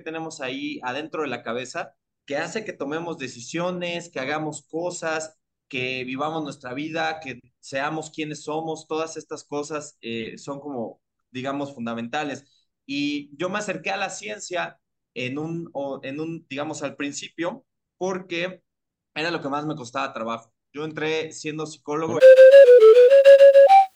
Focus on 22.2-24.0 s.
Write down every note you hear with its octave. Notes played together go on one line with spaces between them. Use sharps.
C5
C5
C#5
B4
A4
B4
C#5
C#5
C#5
C#5
G5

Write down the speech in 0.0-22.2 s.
tenemos ahí adentro de la cabeza? que hace que tomemos decisiones, que hagamos cosas, que vivamos nuestra vida, que seamos quienes somos, todas estas cosas eh, son como, digamos, fundamentales. Y yo me acerqué a la ciencia en un, en un, digamos, al principio, porque era lo que más me costaba trabajo. Yo entré siendo psicólogo